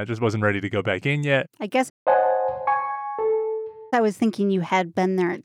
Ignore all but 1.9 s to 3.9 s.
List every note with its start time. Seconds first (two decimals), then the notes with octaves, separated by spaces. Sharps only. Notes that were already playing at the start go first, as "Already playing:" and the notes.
2.07 C5 C#5 D#5 F#5 G#5 A5
2.67 G#5 C#6
3.19 A4